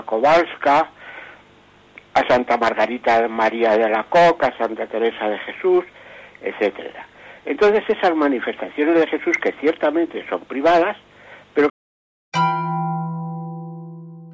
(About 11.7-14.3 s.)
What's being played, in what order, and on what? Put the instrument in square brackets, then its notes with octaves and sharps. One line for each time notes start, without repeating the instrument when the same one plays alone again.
[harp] E3 F4 [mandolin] G5 B5 F6